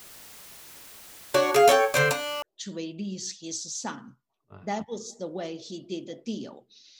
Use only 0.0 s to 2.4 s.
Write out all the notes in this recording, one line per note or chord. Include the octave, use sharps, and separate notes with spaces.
D4 F#4 C#5
G#4 F5
A4 C#5 D#5 G5
D3 C5 D5
D4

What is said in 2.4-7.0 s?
to release his son. Wow. That was the way he did the deal.